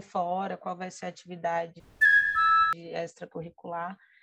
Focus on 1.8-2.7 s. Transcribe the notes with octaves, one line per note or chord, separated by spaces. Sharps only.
A6
G#6
E6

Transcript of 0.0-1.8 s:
fora, qual vai ser a atividade